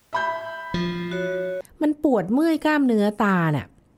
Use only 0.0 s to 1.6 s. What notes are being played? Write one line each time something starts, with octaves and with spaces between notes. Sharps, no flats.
E5 B5 G6
F3
F#4 C#5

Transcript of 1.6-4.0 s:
มันปวดเมื่อยกล้ามเนื้อตาเนี่ย